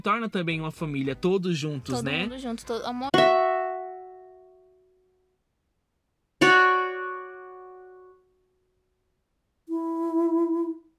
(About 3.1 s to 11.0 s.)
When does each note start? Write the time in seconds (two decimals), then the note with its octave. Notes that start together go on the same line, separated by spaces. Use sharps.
3.14 F#4 E5
6.41 F#4 C#5 D5
9.69 E4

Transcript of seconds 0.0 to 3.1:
torna também uma família, todos juntos, Todo né? mundo junto, todo, uma